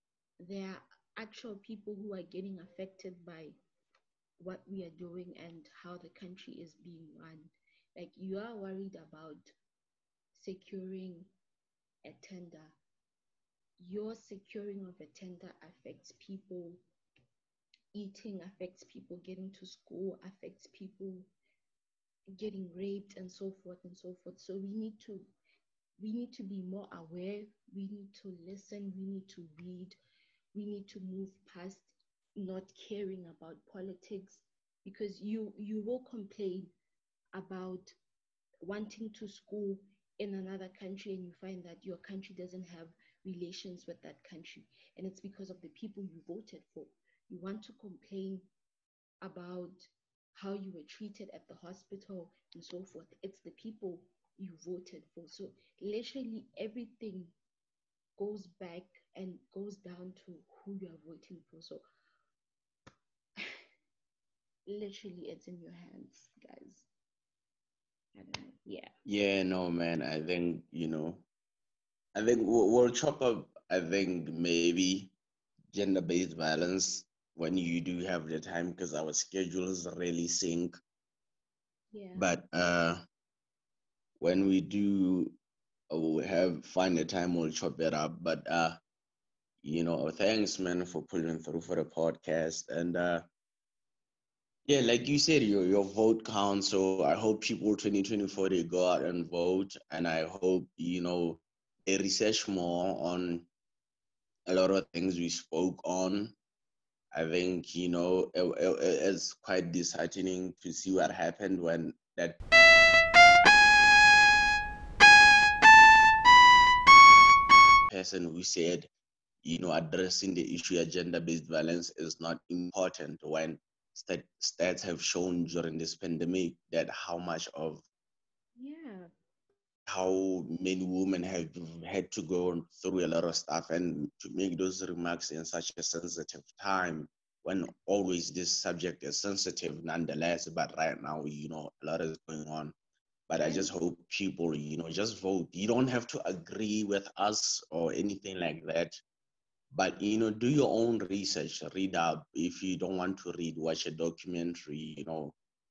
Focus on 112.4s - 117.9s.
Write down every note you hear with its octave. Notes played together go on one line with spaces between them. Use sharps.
E5
F5
G#5
G#5
A5
B5
C#6
C#6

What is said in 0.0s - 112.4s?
there are actual people who are getting affected by what we are doing and how the country is being run. Like you are worried about securing a tender. Your securing of a tender affects people eating, affects people getting to school, affects people getting raped and so forth and so forth. So we need to we need to be more aware, we need to listen, we need to read, we need to move past not caring about politics because you you will complain about wanting to school in another country and you find that your country doesn't have relations with that country. And it's because of the people you voted for. You want to complain about how you were treated at the hospital and so forth. It's the people you voted for. So literally everything goes back and goes down to who you are voting for. So literally it's in your hands, guys. Yeah. Yeah, no, man. I think, you know, I think we'll, we'll chop up, I think maybe gender based violence when you do have the time because our schedules really sync. Yeah. But uh, when we do uh, we have find the time, we'll chop it up. But uh, you know, thanks, man, for pulling through for the podcast. And uh, yeah, like you said, your your vote counts. So I hope people 2024 they go out and vote, and I hope you know they research more on a lot of things we spoke on I think, you know, it, it, it's quite disheartening to see what happened when that